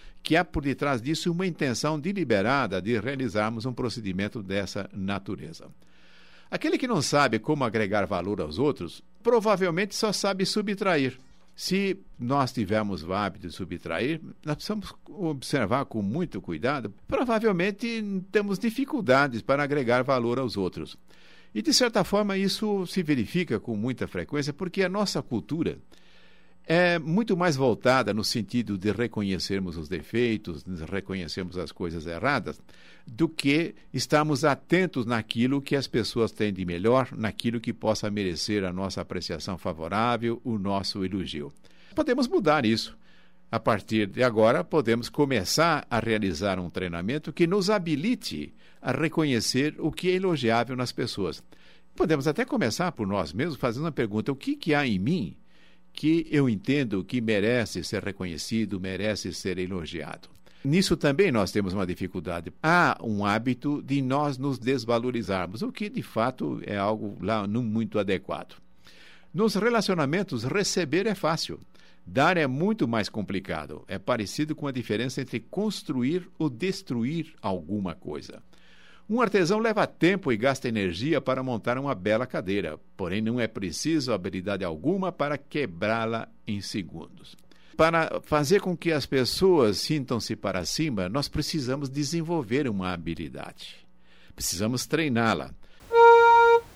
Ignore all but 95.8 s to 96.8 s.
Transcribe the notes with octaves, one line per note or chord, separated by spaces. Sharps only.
A#4